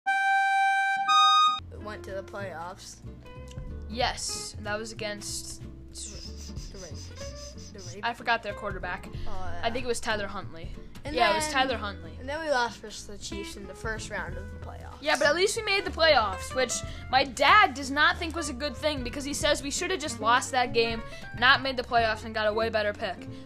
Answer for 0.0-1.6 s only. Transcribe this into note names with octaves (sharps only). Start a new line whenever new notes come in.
G5
D#6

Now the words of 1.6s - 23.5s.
went to the playoffs. Yes, that was against. The Ravens. I forgot their quarterback. Oh, I think it was Tyler Huntley. And yeah, it was Tyler Huntley. And then we lost versus the Chiefs in the first round of the playoffs. Yeah, but at least we made the playoffs, which my dad does not think was a good thing because he says we should have just lost that game, not made the playoffs, and got a way better pick.